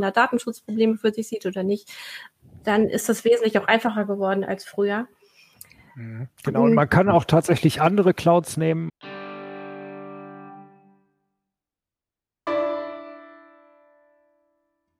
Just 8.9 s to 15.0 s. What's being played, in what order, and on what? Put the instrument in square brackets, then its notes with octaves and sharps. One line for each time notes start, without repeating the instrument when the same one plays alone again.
[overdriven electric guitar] D3 G3
[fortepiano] D4 E4 D5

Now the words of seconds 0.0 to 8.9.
da Datenschutzprobleme für sich sieht oder nicht, dann ist das wesentlich auch einfacher geworden als früher. Mhm. Genau, und man kann auch tatsächlich andere Clouds nehmen.